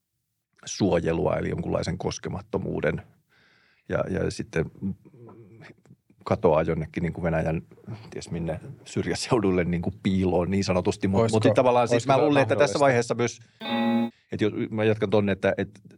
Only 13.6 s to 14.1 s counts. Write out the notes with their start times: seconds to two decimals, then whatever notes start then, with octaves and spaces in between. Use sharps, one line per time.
13.61 A3
13.65 C#4
13.69 A#2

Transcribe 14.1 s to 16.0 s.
että jos, mä jatkan tuonne, että, että,